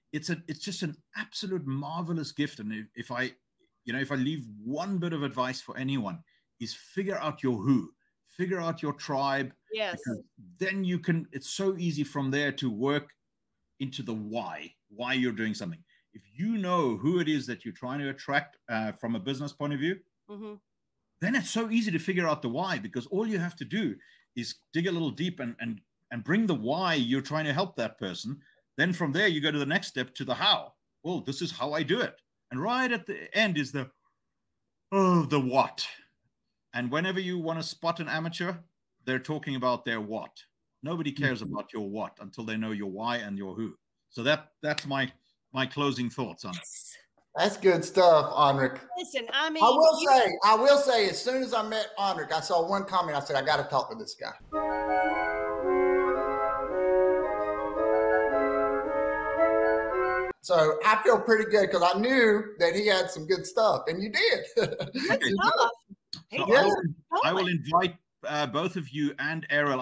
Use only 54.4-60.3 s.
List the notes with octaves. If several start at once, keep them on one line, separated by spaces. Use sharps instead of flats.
D#4 G#4 C#5 D#5 D#6
F#5 F#6
F#5 F#6
E4 G#4 C5
C#4 F#4 C5
C6
C#6
D#6
C#4 G#4 C5 E5 E6
D#4 F#4 C#5
D#4 G#4 C5 D#5 D#6
D#5 D#6
C#5 C#6
E4 A4 C#5 D#5 D#6
F#5 F#6
F#5 F#6
C#4 G#4 C5 E5 E6
D#4 A4 C#5
E4 A4 C#5 E5 E6
F#5 F#6
F#4 C5 E6
F#6